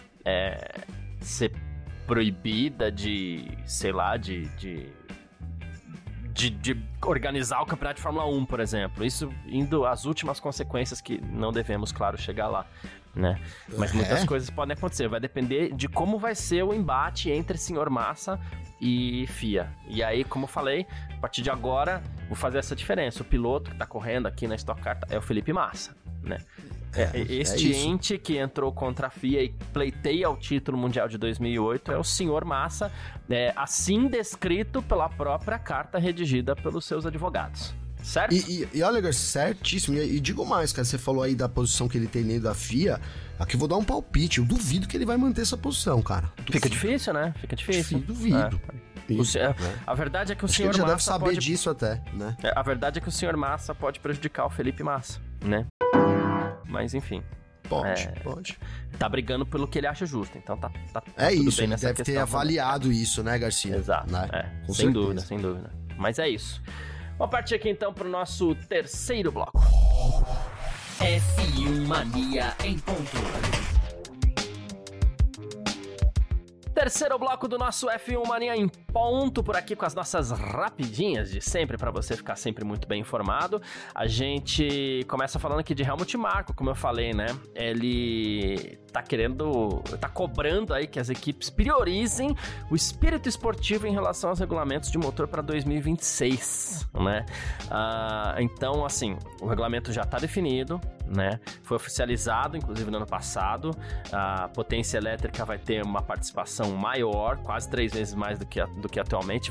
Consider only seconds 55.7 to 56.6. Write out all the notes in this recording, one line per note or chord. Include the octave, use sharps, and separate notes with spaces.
B4
G#1 G2 E3 B4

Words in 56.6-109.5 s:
Mas enfim. Pode, é, pode. Tá brigando pelo que ele acha justo, então tá, tá, É isso, ele deve ter avaliado isso, né, Garcia? Exato, né? é, sem certeza. dúvida, sem dúvida. Mas é isso. Vamos partir aqui então pro nosso terceiro bloco. F1 Mania em ponto. Terceiro bloco do nosso F1 Mania em ponto por aqui com as nossas rapidinhas de sempre para você ficar sempre muito bem informado. A gente começa falando aqui de Helmut Marko, como eu falei, né? Ele tá querendo, tá cobrando aí que as equipes priorizem o espírito esportivo em relação aos regulamentos de motor para 2026, né? Uh, então, assim, o regulamento já tá definido, né? Foi oficializado, inclusive no ano passado. A potência elétrica vai ter uma participação maior, quase três vezes mais do que, do que atualmente.